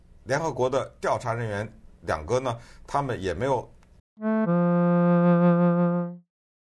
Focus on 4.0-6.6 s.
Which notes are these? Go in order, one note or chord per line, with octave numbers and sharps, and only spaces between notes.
A3
F3